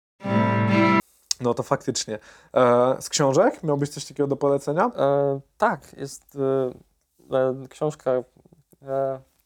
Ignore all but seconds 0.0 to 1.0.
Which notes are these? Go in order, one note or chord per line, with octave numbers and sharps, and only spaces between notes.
A2 C3 G3
G3 E4